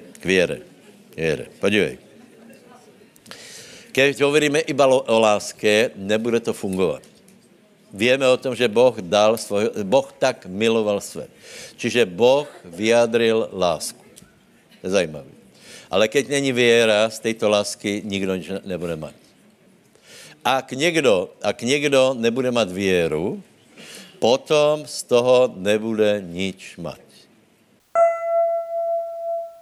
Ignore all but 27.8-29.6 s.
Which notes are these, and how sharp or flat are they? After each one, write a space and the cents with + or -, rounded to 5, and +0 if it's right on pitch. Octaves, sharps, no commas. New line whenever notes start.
E5 +35